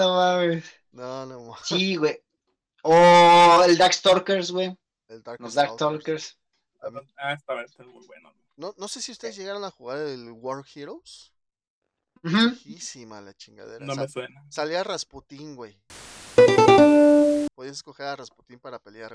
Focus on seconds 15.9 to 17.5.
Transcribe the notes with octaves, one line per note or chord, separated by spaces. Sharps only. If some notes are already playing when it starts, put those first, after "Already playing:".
B4
G4
A4
G4
D4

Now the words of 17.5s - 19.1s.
Podías escoger a Rasputin para pelear,